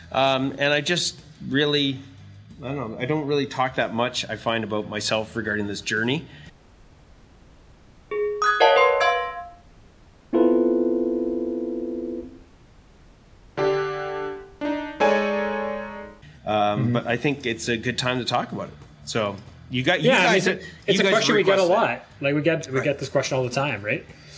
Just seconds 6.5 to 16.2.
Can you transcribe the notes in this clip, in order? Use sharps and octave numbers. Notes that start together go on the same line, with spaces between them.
G#4
D#6 F#6 G#6
A#4 C#5 D#5 F5 F#5 A5
B4 C6
F5 C6 E6 G#6 D7
B3 C4 E4 F4 A4 B4
D3 D4 G4
D4 D#4
G#3 D#4 A4 C#5 D5 G#5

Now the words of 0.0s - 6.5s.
Um, and I just really, I don't know, I don't really talk that much. I find about myself regarding this journey,